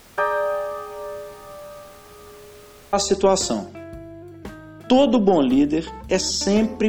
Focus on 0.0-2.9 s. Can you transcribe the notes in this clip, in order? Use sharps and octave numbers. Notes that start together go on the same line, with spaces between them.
G#4 D5 G5 A#5